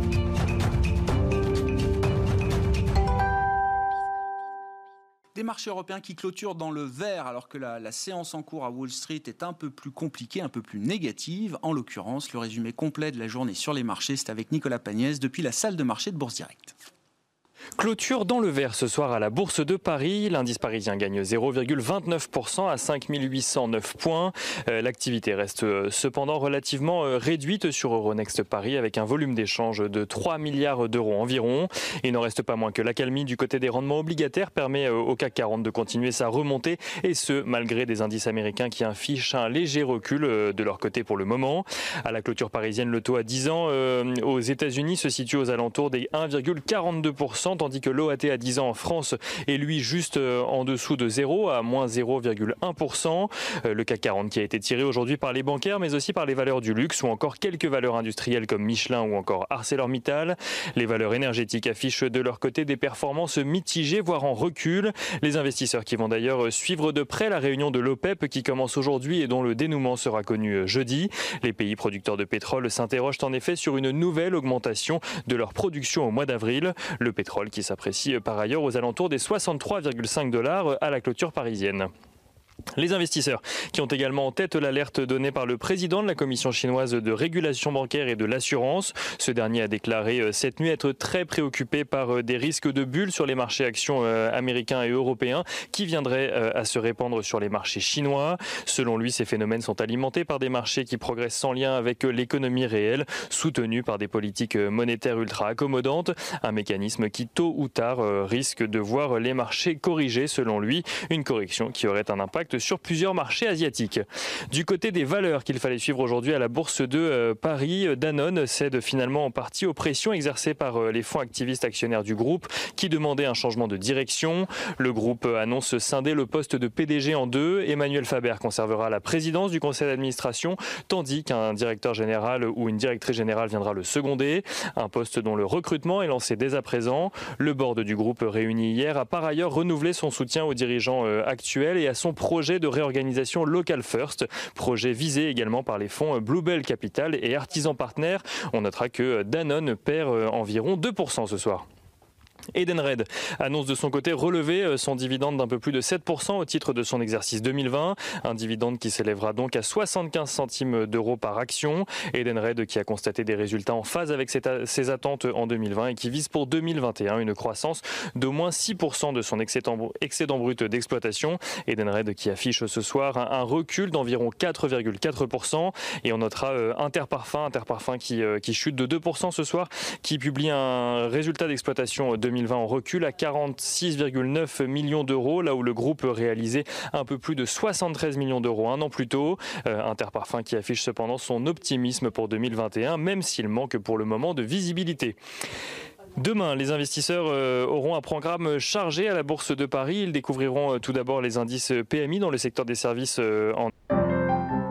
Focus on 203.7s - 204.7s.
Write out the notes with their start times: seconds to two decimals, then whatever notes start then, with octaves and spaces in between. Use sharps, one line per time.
203.90 F2 C3 G3 C4 D5
204.10 C5
204.29 G5
204.49 C3 G3 C4 A5